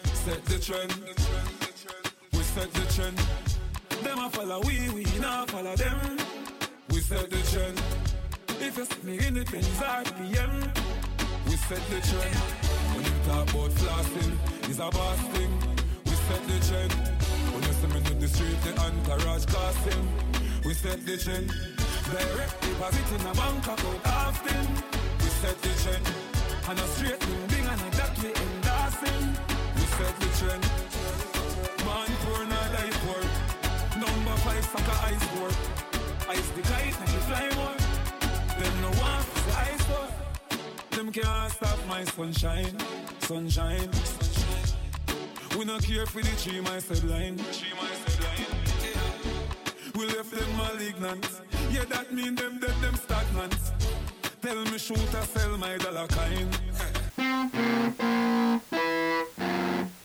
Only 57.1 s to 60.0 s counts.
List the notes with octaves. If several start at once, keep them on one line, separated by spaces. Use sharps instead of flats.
C4
C3 A#3
A#3 C5
E4 B4
F#2 F4